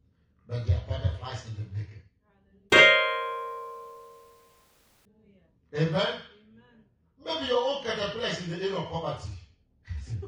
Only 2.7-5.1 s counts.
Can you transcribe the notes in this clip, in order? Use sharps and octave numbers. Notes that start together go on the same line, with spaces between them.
A#4 C5 C#5 D#5